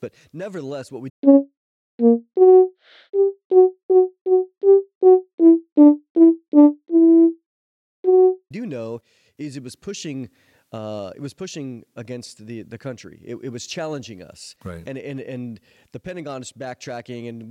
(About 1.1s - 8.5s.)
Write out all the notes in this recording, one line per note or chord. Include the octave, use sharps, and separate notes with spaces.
C#4
A#3
F#4
G4
F#4
F#4
F#4
G4
F#4
E4
D4
E4
D4
E4
F#4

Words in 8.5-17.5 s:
do know is it was pushing uh, it was pushing against the, the country. It, it was challenging us. Right. And, and, and the Pentagon is backtracking and